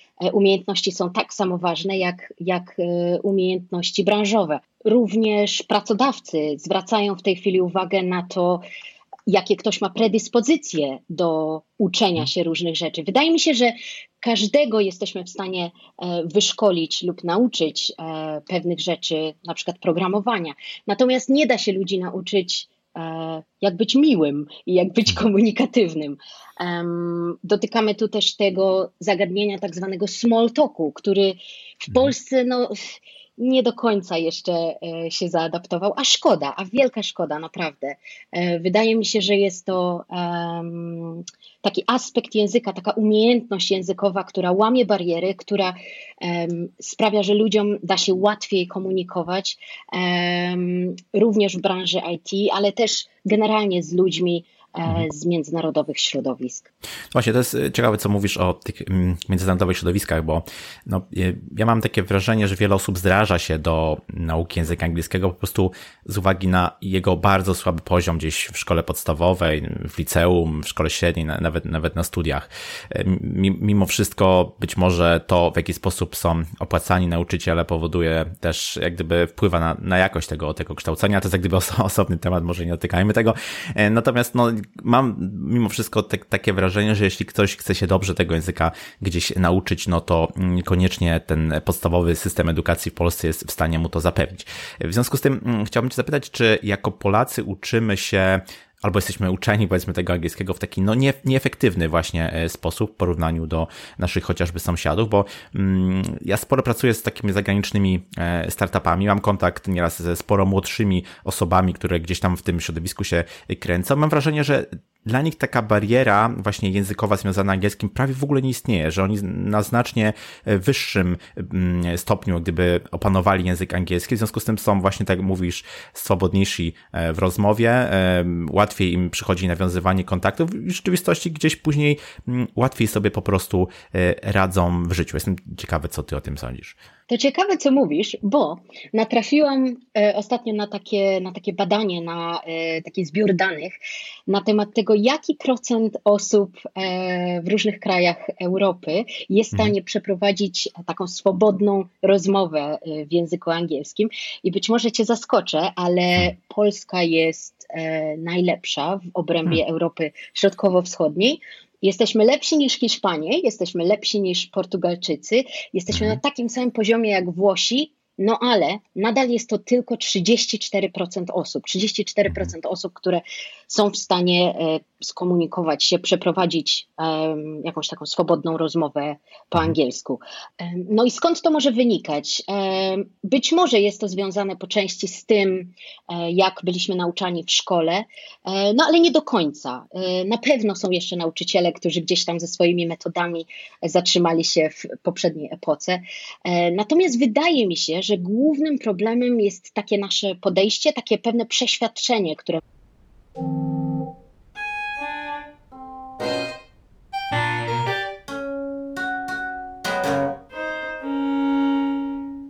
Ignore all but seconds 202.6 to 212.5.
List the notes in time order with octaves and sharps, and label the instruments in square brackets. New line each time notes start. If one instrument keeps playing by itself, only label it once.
[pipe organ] D#3 F3 C4
[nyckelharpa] G#5
[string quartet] D4
[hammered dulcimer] C4
[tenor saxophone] B2 [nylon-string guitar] C#4 F4 A#4 [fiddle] C5 D#5
[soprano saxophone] G5
[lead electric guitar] A#2 [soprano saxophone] D4
[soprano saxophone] A#4
[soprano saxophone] G4 [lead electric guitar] D5
[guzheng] C#4
F#4
F#4
F#3 G#3 B3 G4 C5
F#2 C#3 A#3 B3 C#5
[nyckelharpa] D#4 C5
C#4 A#4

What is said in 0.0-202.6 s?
e, umiejętności są tak samo ważne jak, jak e, umiejętności branżowe. Również pracodawcy zwracają w tej chwili uwagę na to, jakie ktoś ma predyspozycje do uczenia się różnych rzeczy. Wydaje mi się, że każdego jesteśmy w stanie e, wyszkolić lub nauczyć e, pewnych rzeczy, na przykład programowania. Natomiast nie da się ludzi nauczyć, e, jak być miłym i jak być komunikatywnym. Dotykamy tu też tego zagadnienia tak zwanego small talku, który w mhm. Polsce no, nie do końca jeszcze e, się zaadaptował, a szkoda, a wielka szkoda, naprawdę. E, wydaje mi się, że jest to taki aspekt języka, taka umiejętność językowa, która łamie bariery, która sprawia, że ludziom da się łatwiej komunikować, również w branży IT, ale też generalnie z ludźmi z międzynarodowych środowisk. Właśnie, to jest e, ciekawe, co mówisz o tych mm, międzynarodowych środowiskach, bo no, e, ja mam takie wrażenie, że wiele osób zraża się do nauki języka angielskiego po prostu z uwagi na jego bardzo słaby poziom gdzieś w szkole podstawowej, w liceum, w szkole średniej, nawet, nawet na studiach. Mimo wszystko być może to, w jaki sposób są opłacani nauczyciele powoduje też jak gdyby wpływa na, na jakość tego, tego kształcenia. To jest jak gdyby osobny temat, może nie dotykajmy tego. Natomiast no, mam mimo wszystko te, takie wrażenie, że jeśli ktoś chce się dobrze tego języka gdzieś nauczyć, no to koniecznie ten podstawowy system edukacji w Polsce jest w stanie mu to zapewnić. W związku z tym mm, chciałbym Cię zapytać, czy jako Polacy uczymy się albo jesteśmy uczeni, powiedzmy, tego angielskiego w taki no nie, nieefektywny właśnie e, sposób w porównaniu do naszych chociażby sąsiadów, bo mm, ja sporo pracuję z takimi zagranicznymi e, startupami, mam kontakt nieraz ze sporo młodszymi osobami, które gdzieś tam w tym środowisku się kręcą. Mam wrażenie, że dla nich taka bariera właśnie językowa związana angielskim prawie w ogóle nie istnieje, że oni na znacznie wyższym mm, stopniu gdyby opanowali język angielski, w związku z tym są właśnie, tak jak mówisz, swobodniejsi e, w rozmowie, e, łatwiej im przychodzi nawiązywanie kontaktów w rzeczywistości gdzieś później mm, łatwiej sobie po prostu e, radzą w życiu. Jestem ciekawy, co ty o tym sądzisz. To ciekawe, co mówisz, bo natrafiłam e, ostatnio na takie, na takie badanie, na e, taki zbiór danych na temat tego, jaki procent osób e, w różnych krajach Europy jest w mhm. stanie przeprowadzić taką swobodną rozmowę w języku angielskim. I być może Cię zaskoczę, ale mhm. Polska jest najlepsza w obrębie hmm. Europy Środkowo-Wschodniej. Jesteśmy lepsi niż Hiszpanie, jesteśmy lepsi niż Portugalczycy, jesteśmy mhm. na takim samym poziomie jak Włosi, no ale nadal jest to tylko 34% osób. 34% osób, które są w stanie e, skomunikować się, przeprowadzić um, jakąś taką swobodną rozmowę po mhm. angielsku. Um, no i skąd to może wynikać? Um, być może jest to związane po części z tym, e, jak byliśmy nauczani w szkole, e, no ale nie do końca. na pewno są jeszcze nauczyciele, którzy gdzieś tam ze swoimi metodami zatrzymali się w poprzedniej epoce. natomiast wydaje mi się, że głównym problemem jest takie nasze podejście, takie pewne przeświadczenie, które